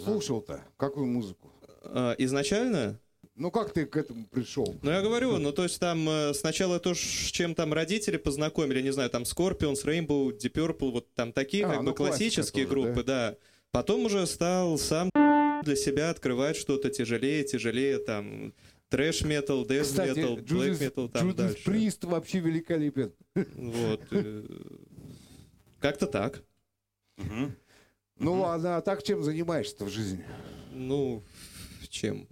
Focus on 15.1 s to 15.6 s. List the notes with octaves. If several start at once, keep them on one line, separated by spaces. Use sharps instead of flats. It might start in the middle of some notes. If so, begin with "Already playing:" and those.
D4